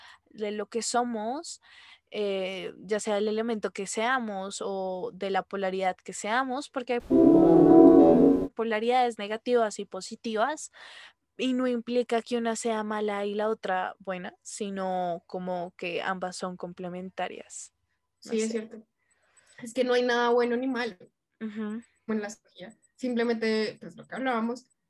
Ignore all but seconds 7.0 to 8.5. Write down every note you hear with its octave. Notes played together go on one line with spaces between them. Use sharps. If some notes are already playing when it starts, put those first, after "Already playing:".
C3 E4
D3
F#3
E3
D3 F#4
F#2 E4
F#2 F#4
E2
F#2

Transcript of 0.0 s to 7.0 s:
de lo que somos, eh, ya sea el elemento que seamos o de la polaridad que seamos, porque hay